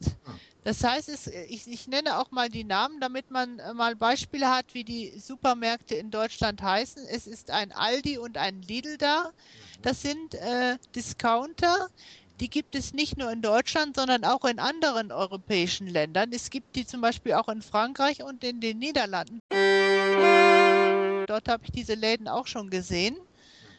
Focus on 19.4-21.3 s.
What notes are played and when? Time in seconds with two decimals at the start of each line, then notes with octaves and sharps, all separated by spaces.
19.52 G3 G4
20.20 F4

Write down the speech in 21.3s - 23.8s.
Dort habe ich diese Läden auch schon gesehen.